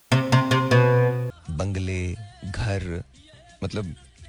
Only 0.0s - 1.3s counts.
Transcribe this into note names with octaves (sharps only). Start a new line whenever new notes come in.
C3
C3
C3
B2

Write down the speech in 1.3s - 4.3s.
बंगले, घर मतलब